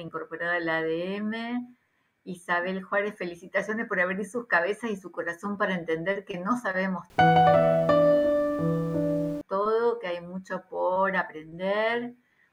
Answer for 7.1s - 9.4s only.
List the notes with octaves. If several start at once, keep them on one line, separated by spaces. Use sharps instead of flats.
E3 F#5
F#5
D5
B3 E5
D4 D5
D4
E3
D4